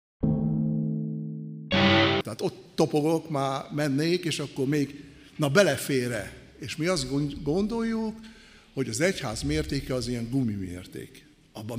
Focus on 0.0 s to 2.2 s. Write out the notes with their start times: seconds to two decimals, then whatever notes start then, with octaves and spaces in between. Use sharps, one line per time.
0.23 D#3 A3 C4
1.72 G2 C#3 G3 E4 G4 C#5